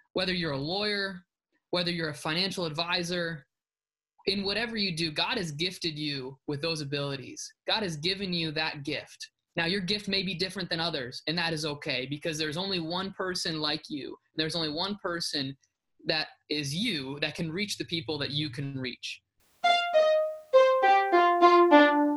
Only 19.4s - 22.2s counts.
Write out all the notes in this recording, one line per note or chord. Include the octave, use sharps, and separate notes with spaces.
F5
D#5
C5
G4
F4
F4
D4